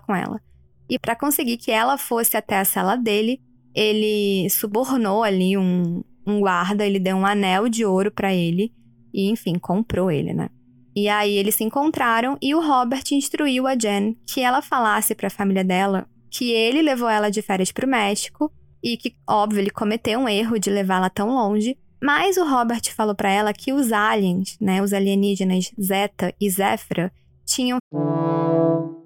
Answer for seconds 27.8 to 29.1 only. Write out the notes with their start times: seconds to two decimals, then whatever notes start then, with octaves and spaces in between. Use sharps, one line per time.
27.93 D3 E3